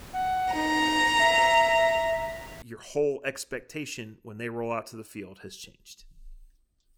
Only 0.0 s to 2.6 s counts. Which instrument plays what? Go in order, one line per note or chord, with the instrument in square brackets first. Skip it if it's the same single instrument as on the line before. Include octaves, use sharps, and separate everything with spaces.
[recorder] F#5
[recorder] D#4 [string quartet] A#5
[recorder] E5